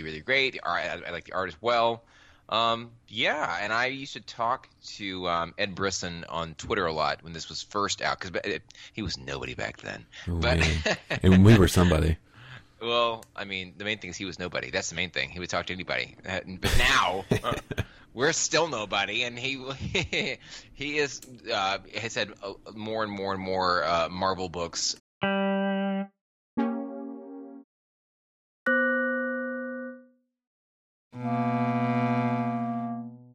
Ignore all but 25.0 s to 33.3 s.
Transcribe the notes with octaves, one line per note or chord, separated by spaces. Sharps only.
G3
A#3 C#4 G4
B3 C5 D6 F#6 A#6
B2 A#3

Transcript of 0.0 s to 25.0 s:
really great. I, I like the art as well. Um, yeah, and I used to talk to um, Ed Brisson on Twitter a lot when this was first out because he was nobody back then. But and we were somebody. Well, I mean, the main thing is he was nobody. That's the main thing. He would talk to anybody. Uh, But now uh, we're still nobody, and he he is uh, has had uh, more and more and more uh, Marvel books,